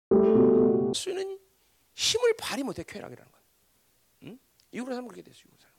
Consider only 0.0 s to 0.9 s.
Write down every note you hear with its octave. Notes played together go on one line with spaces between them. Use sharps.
G3 A3
B2
F#4